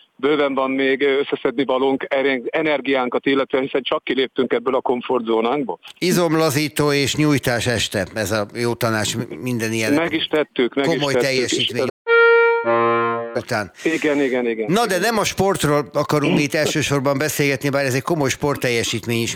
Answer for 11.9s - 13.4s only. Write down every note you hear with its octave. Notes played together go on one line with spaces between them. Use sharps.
A#4
A#2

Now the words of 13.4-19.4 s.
után. Igen, igen, igen. Na de nem a sportról akarunk itt elsősorban beszélgetni, bár ez egy komoly sportteljesítmény is,